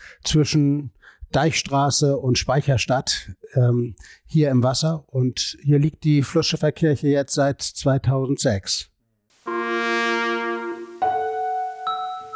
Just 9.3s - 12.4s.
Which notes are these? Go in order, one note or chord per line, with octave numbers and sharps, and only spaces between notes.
A#3 F4
A4 F5 F#5
E6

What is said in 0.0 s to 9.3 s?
zwischen Deichstraße und Speicherstadt ähm, hier im Wasser. Und hier liegt die Flussschifferkirche jetzt seit 2006.